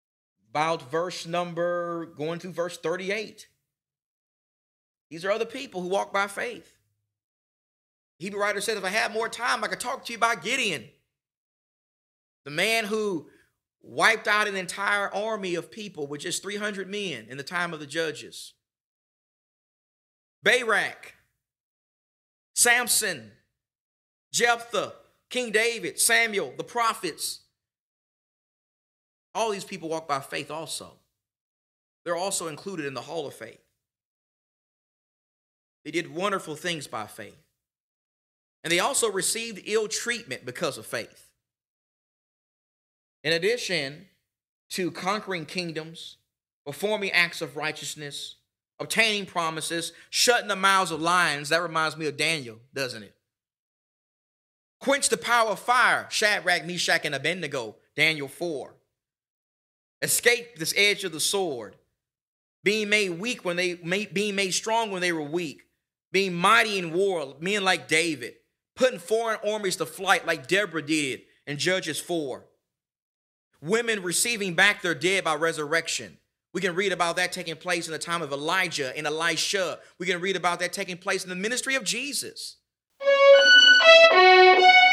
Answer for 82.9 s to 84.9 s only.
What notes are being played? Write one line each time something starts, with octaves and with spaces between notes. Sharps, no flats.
C#5
F#6
E5
F#4
F#5